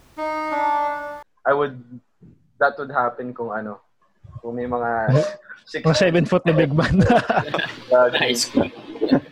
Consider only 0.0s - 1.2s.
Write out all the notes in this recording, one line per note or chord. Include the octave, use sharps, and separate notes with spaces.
D#4
D4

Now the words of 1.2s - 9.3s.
I would, that would happen kung ano, kung may mga six, Mga seven foot na big man. uh, High school.